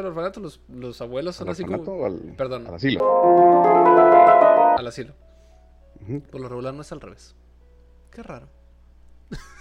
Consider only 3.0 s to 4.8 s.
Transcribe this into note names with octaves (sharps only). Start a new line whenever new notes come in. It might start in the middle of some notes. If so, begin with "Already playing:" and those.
Already playing: G#3 C4
A#3
F3
F3
D4
A3 G#4
A4
A3 B4
B3 E5
G#3 F5
G#3 E5
D4 D#5
A#3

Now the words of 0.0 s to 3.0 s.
al orfanato los, los abuelos son así como... Al, perdón, al asilo.